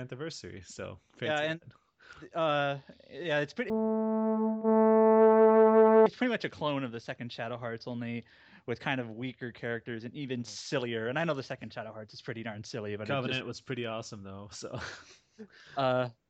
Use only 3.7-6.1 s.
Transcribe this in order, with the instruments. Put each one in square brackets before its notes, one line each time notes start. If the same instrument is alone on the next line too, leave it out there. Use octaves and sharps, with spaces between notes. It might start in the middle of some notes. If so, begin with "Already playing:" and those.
Already playing: [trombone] A3
A3